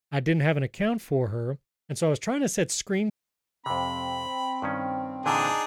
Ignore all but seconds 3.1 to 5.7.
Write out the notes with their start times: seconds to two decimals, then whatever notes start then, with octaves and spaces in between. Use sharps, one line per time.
3.66 F2 C3 C4 B5
4.62 G2 D#3 C#4
5.26 A#2 D3 E3 D4 D#4 G#4